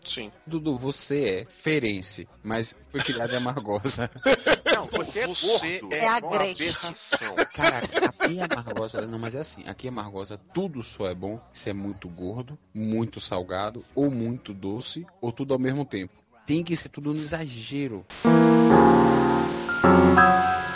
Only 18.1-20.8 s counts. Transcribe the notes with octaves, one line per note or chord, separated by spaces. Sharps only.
E3 A#3
D#2 C#3 F3 G#5 A5
F6
F2 C#3 F#3 C#5 E6
F#5 B5 D#6 E6 G6 G#6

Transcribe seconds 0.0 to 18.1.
sim. Dudu, você é ferense, mas foi criado em Amargosa. Não, você é Você gordo. é É a aberração. Caraca, aqui em Amargosa, não, mas é assim, aqui em Amargosa tudo só é bom se é muito gordo, muito salgado, ou muito doce, ou tudo ao mesmo tempo. Tem que ser tudo no exagero.